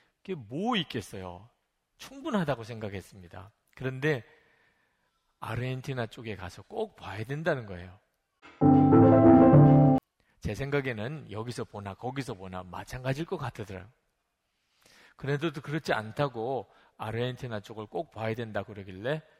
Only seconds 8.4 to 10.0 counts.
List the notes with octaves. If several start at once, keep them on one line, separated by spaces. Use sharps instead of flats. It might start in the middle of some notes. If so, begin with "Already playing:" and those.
G2 D3 A3 C4
A2 E3 A3 C4 A4
C5
E5
E2 E3 C4
C5
D2 D3 C4 D5
C4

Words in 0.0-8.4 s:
게 뭐 있겠어요? 충분하다고 생각했습니다. 그런데 아르헨티나 쪽에 가서 꼭 봐야 된다는 거예요.